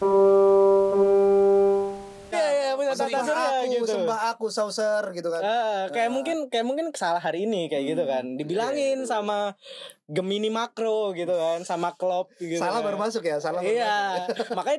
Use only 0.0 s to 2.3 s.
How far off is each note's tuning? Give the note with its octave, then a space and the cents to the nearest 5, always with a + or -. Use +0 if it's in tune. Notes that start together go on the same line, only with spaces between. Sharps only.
G3 +0
G3 +15